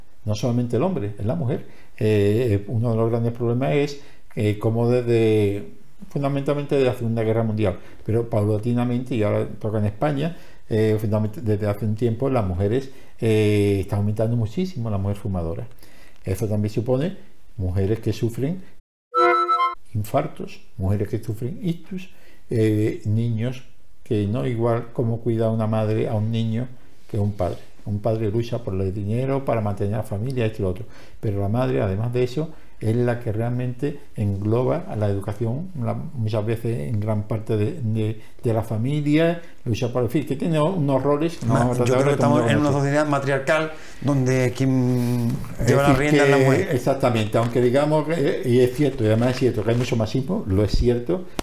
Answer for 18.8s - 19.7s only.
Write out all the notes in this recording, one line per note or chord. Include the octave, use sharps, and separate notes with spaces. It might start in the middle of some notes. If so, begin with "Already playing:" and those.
F4 B4 E6
E6
E6
C6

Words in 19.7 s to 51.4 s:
infartos, mujeres que sufren ictus, eh, niños que no igual como cuida una madre a un niño que un padre. Un padre lucha por el dinero para mantener a la familia, esto y lo otro. Pero la madre, además de eso, es la que realmente engloba a la educación, la- muchas veces en gran parte de, de- de la familia, lucha por el fin, que tiene unos roles. no Yo creo que estamos en una sociedad matriarcal donde quien lleva la rienda es la mujer. Exactamente, aunque digamos, y es cierto, y además es cierto que hay mucho machismo, lo es cierto,